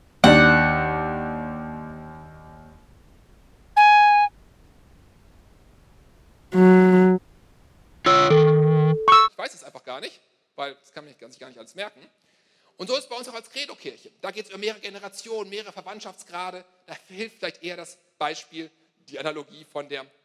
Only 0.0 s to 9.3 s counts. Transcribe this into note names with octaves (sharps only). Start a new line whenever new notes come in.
D#2 D4 F#5
G#5
F#3
F4 C#5 E6
D#3 A4
C#6 E6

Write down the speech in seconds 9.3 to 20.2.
Ich weiß es einfach gar nicht, weil das kann man sich gar nicht alles merken. Und so ist es bei uns auch als Credo-Kirche. Da geht es um mehrere Generationen, mehrere Verwandtschaftsgrade. Da hilft vielleicht eher das Beispiel, die Analogie von der